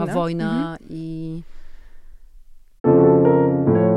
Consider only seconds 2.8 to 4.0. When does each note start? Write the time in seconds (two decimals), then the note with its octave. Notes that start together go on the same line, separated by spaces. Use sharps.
2.84 F2 C#3 F3 A4
2.98 F#4
3.04 A4
3.25 A#4
3.65 A2 F3
3.75 C#5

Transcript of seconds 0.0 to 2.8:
wojna, wojna mhm. i